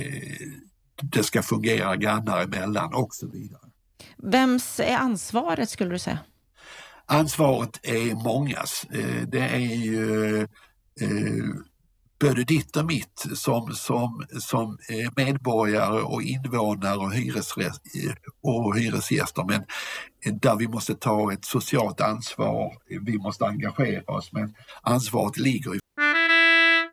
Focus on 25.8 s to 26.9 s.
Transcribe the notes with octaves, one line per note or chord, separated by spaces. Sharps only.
D4
E4
E4